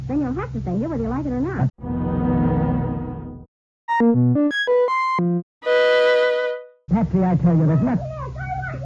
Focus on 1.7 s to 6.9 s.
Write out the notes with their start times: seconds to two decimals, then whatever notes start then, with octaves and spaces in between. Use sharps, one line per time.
1.82 F1 B1 D#3 B3
3.88 A#5
4.00 A#3
4.14 B2
4.35 D4
4.51 G#6
4.67 B4
4.88 C6
5.19 F3
5.65 B4 D#5